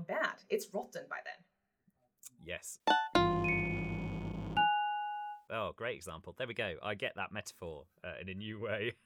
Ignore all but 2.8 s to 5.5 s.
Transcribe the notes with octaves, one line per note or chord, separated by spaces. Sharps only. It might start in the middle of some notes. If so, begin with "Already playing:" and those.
F#5 A5
G#1 G2 E3 F4
C#7 D#7
G#5 F#6 F7